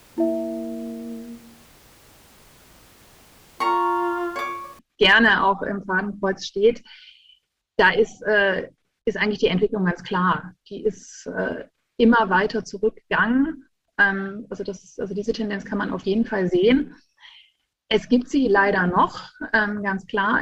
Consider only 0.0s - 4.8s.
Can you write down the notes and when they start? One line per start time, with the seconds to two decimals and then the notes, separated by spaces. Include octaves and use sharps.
0.18 A#3 E4 E5
3.60 F4 A#5 C#6
4.36 C#5 D6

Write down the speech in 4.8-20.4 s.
gerne auch im Fadenkreuz steht, da ist äh, ist eigentlich die Entwicklung ganz klar. Die ist äh, immer weiter zurückgegangen. Ähm, also, das also diese Tendenz kann man auf jeden Fall sehen. Es gibt sie leider noch, ähm, ganz klar.